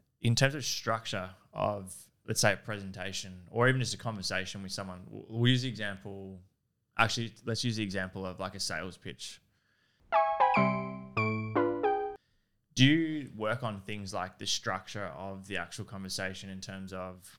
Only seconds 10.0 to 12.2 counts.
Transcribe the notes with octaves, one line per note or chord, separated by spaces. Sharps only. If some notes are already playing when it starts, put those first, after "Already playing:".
E5 G#5 C#6
C5 G5 G#5 B5
C3 G3 E5 C6 C#7 D7
A2 C#6 D7
D4 F4 B4
G#4 G5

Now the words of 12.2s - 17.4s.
Do you work on things like the structure of the actual conversation in terms of